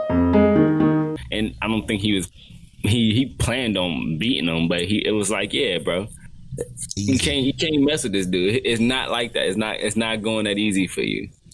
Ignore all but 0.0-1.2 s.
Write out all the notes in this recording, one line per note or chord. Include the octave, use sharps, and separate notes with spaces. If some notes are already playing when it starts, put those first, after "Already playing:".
Already playing: D#5
F2
G#3
D#3
D#3